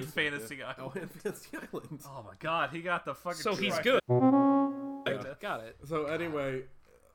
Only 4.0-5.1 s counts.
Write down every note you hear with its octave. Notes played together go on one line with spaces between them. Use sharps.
B2
C4
C#4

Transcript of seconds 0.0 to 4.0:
and Fantasy yeah. Island. Oh, and Fantasy Island. Oh my god, he got the fucking. so he's trifecta.